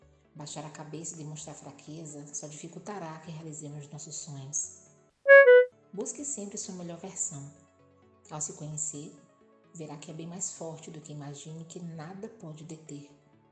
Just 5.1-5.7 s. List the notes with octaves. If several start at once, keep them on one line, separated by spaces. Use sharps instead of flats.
C#5
B4